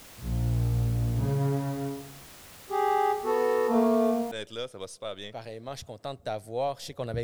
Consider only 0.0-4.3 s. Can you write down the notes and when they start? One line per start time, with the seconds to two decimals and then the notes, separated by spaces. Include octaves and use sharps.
0.22 A#1
1.20 C#3
2.70 G4 G#4
3.24 B3 F#4 A4
3.70 A3 A#3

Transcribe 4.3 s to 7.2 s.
d'être là. Ça va super bien. Pareillement, je suis content de t'avoir. Je sais qu'on avait